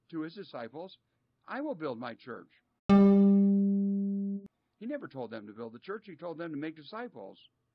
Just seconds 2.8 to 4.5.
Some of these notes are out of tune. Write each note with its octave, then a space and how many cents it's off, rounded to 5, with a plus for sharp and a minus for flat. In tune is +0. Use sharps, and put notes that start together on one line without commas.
G3 +20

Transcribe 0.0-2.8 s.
to his disciples, I will build my church.